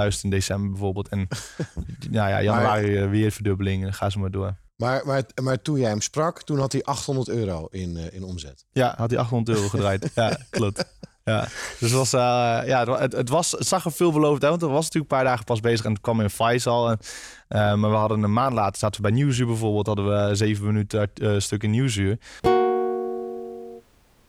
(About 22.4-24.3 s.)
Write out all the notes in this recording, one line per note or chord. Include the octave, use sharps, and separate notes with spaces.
A#3 F#4